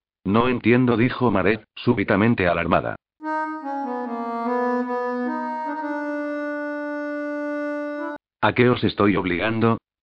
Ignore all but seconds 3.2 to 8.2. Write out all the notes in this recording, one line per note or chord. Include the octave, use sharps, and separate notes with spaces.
D#4
C#4
B3
A#3
B3
B3
D#4
D4
D#4
D4
E4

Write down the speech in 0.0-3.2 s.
No entiendo, dijo Maret, súbitamente alarmada.